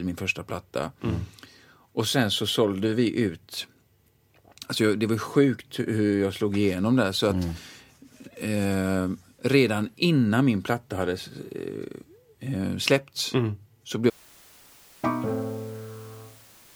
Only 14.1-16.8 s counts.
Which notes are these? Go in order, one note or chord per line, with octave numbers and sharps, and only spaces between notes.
B2 D#4 E5 B5 C#6 D6
A2 A3 C4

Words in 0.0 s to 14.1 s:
min första platta. Och sen så sålde vi ut, alltså jag- det var sjukt hur jag slog igenom där så att eh, redan innan min platta hade eh, eh, släppts så blev